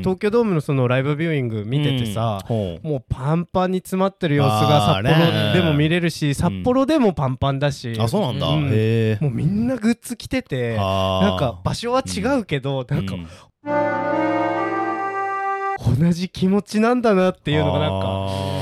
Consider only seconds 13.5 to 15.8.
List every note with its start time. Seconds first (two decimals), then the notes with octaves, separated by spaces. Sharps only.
13.65 A2 F3 D4
13.91 C4
14.01 D4
14.11 D#4
14.56 G4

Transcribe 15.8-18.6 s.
同じ気持ちなんだなっていうのがなんか